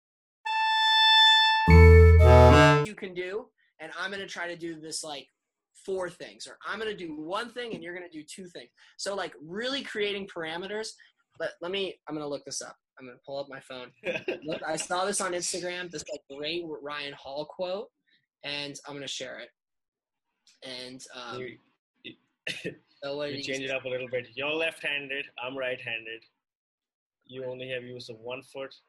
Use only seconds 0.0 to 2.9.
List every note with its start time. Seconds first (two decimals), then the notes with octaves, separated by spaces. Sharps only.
0.46 A5
1.68 E2 A4 C#7
2.19 B2 A4 D#5
2.51 D3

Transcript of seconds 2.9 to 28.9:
you can do and i'm gonna try to do this like four things or i'm gonna do one thing and you're gonna do two things. So like really creating parameters but let me i'm gonna look this up I'm gonna pull up my phone. Look, I saw this on Instagram. This like great Ryan Hall quote, and I'm gonna share it. And um, you, you, so you change it up a little bit. You're left-handed. I'm right-handed. You only have use of one foot.